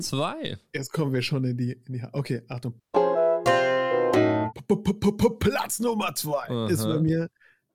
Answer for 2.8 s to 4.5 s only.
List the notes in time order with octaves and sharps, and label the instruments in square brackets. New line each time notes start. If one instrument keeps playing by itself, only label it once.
[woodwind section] C2 C#4 C5 [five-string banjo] F3 G#4
[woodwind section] B4 E5
[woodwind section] C3 [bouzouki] C4 F4
[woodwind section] B2 D#3
[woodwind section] F#2 [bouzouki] A2 [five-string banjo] D#4 F#4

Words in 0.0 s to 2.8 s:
Zwei. Jetzt kommen wir schon in die, in die okay, Achtung.